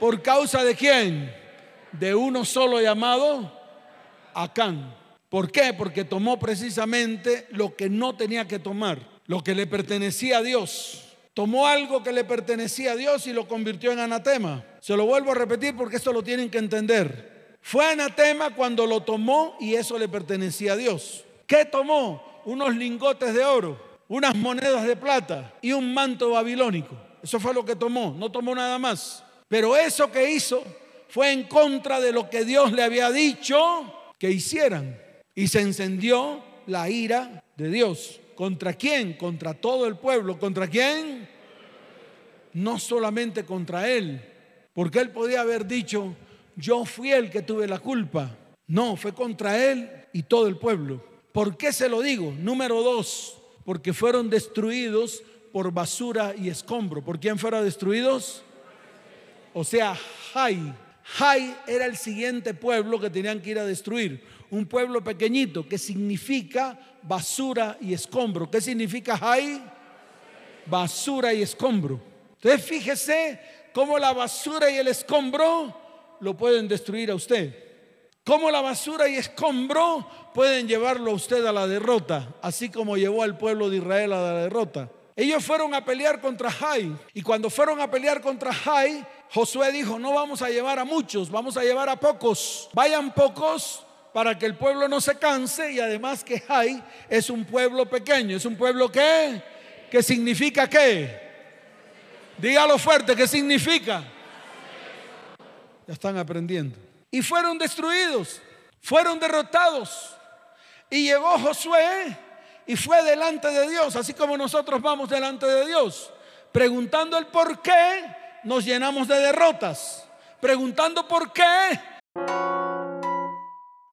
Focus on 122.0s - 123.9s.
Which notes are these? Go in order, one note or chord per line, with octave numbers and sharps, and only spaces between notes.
F3 C#4
F#4 B4 C#5
B5